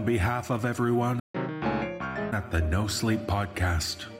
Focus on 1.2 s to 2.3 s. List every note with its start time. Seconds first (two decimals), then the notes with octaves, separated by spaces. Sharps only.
1.34 C3 D#3 F#3
1.49 D#3
1.62 C#2 A#2 A3 D#4 C#5 G#5
1.82 F3 C#5 C7 D7
2.00 C2 C#6 F6 G6
2.16 A1 G#3 G#4 D#5 E5 A6